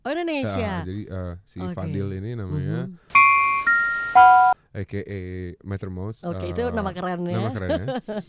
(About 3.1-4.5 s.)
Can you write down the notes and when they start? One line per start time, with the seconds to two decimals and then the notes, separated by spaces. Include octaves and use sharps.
3.15 C#6 C7 D7 D#7
3.67 F6 A#6
4.15 F#5 B5 F6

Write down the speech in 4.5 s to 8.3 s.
AKA Meter Mouse. Oke, uh, itu nama keren ya. Nama kerennya.